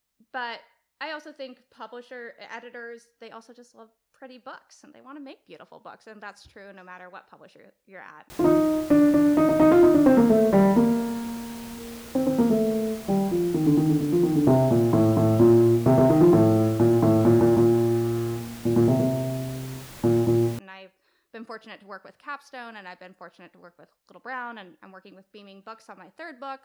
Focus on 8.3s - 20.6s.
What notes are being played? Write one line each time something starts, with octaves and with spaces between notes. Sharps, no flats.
F4
D#4
D4
D4
D#4
D#4
D#4
F4
D#4
D4
C4
A#3
A3
G3
A#3
C4
C4
A#3
A3
G3
F3
D#3
D3
D#3
D3
D3
F3
D#3
D3
C3
A#2
A2
A2
A#2
C3
C3
D#3
F3
A2
A#2
A2
A#2
A#2
A#2
A#2
A#2
C3
C3
A#2
A#2